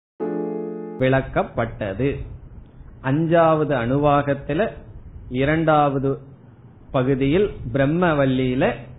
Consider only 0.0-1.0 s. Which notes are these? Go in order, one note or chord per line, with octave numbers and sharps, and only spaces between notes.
F3 A3 D4 G#4